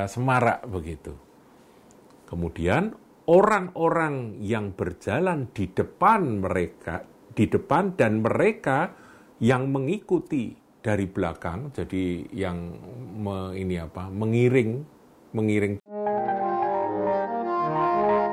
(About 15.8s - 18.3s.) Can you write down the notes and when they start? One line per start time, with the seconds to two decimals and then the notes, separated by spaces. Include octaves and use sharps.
15.88 G#3
16.06 A#2 G#5
16.18 G5
16.23 G3
16.28 G5
16.39 F4 G5
16.52 G5
16.57 G3
16.62 G#5
16.74 G#2 A#5
16.91 G3
17.07 G4 A#5
17.24 A#3
17.41 F4
17.58 D#3
17.76 F4 A#5
17.92 G#3
18.04 G#5
18.08 F4 A#5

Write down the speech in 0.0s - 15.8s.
semarak begitu. Kemudian orang-orang yang berjalan di depan mereka, di depan dan mereka yang mengikuti dari belakang, jadi yang me, ini apa, mengiring, mengiring